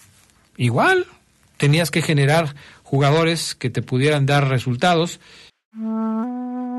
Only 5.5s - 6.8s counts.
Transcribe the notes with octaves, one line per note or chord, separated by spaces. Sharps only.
A3
B3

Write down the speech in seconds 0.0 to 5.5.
Igual, tenías que generar jugadores que te pudieran dar resultados,